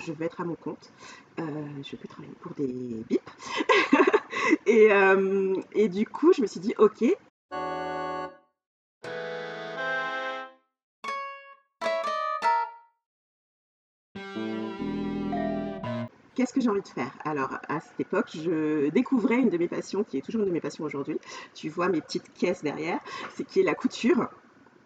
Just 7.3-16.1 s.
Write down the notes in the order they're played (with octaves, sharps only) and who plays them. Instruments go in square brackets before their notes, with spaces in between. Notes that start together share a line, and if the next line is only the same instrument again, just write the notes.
[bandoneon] E2 D4 F#4 C#5 F#6
[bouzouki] E3 [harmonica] G#3 A3 B3
[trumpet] C4 [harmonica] E4 G#4 C5 [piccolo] G6
[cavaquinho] C#5 C#6
E4 C#5 E5
D5 D#5
A#4 E5 A5
[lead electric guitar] G3
[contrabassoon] A2
E1
[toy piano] E5 F5
[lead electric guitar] A#2 [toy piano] D#5 B5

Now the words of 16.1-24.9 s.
qu'est-ce que j'ai envie de faire? Alors, à cette époque, je découvrais une de mes passions, qui est toujours une de mes passions aujourd'hui. Tu vois mes petites caisses derrière, c'est qui est la couture.